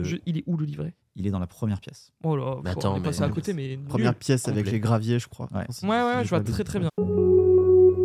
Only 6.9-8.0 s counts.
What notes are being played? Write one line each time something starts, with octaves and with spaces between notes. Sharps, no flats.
F#2 F#3 G#4
F#4
F#4
F#4
F#4